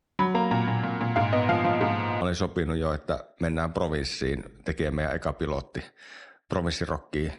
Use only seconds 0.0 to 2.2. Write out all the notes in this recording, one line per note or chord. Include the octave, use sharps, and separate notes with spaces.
F#3 B5
A#3 A#5
A#2 A#5
A#2
A#2
A#2
G#2 F5
B3 D#5
F3 F5
F3
G#2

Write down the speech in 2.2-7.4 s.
olin sopinut jo, että mennään provinssiin tekemään meidän eka pilotti provinssirokkiin